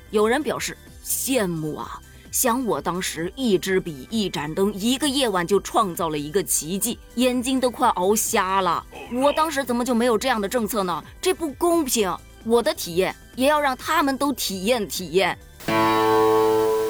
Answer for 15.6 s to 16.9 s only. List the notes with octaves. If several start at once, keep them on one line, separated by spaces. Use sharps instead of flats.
A2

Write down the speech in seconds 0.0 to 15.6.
有人表示羡慕啊，想我当时一支笔一盏灯，一个夜晚就创造了一个奇迹，眼睛都快熬瞎了。我当时怎么就没有这样的政策呢？这不公平。我的体验也要让他们都体验体验。